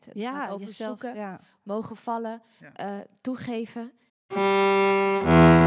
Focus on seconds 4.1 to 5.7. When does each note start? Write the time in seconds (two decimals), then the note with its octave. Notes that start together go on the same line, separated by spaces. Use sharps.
4.34 G3
5.25 E2